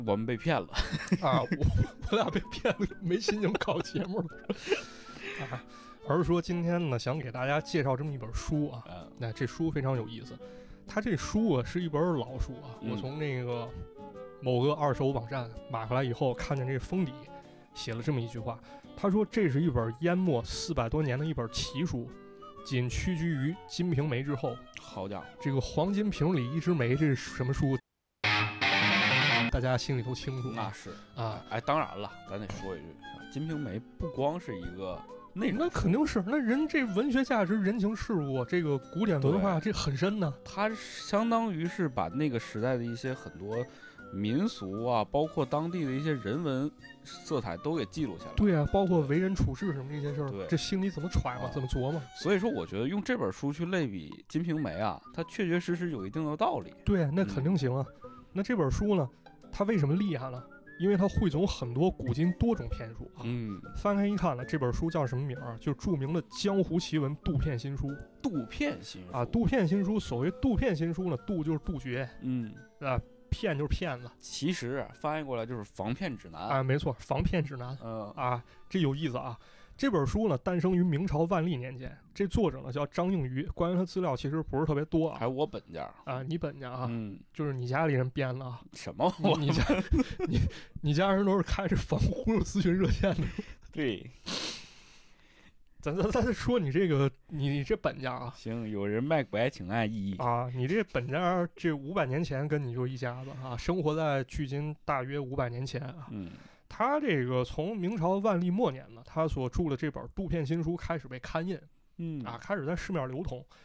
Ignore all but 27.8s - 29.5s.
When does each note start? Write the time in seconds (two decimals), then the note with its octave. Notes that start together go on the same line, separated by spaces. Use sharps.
28.25 G#2
28.63 G2
28.73 G2
28.82 G#2
28.92 G2
29.02 G#2
29.11 C3
29.22 D3
29.31 A#2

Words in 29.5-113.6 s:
大家心里都清楚啊那是啊。哎，当然了，咱得说一句，《金瓶梅》不光是一个内容那肯定是，那人这文学价值、人情世故，这个古典文化，这很深呢。它相当于是把那个时代的一些很多民俗啊，包括当地的一些人文色彩都给记录下来。，对啊，包括为人处事什么这些事对儿，这心里怎么揣摩啊，怎么琢磨？所以说我觉得用这本书去类比《金瓶梅》啊，它确确实实有一定的道理。对啊，那肯定行啊。那这本书呢，它为什么厉害呢？因为它汇总很多古今多种骗术啊。嗯，翻开一看呢，这本书叫什么名儿啊？就著名的江湖奇闻《杜骗新书》杜骗新书啊。杜骗新书，所谓杜骗新书呢，杜就是杜绝嗯，啊，骗就是骗子其实翻译过来就是防骗指南。啊，没错，防骗指南。嗯啊，这有意思啊！这本书呢，诞生于明朝万历年间，这作者呢叫张应余。关于他资料其实不是特别多啊还有我本家。啊，你本家啊，嗯，就是你家里人编的啊，什么我？你你家你你家人都是开着防忽悠咨询热线的。对，咱咱咱说你这个你你这本家啊行，有人脉不爱请按一一。啊，你这本家这五百年前跟你就一家子啊，生活在距今大约五百年前啊。嗯他这个从明朝万历末年呢，他所著的这本《杜片新书》开始被刊印。嗯啊，开始在市面流通。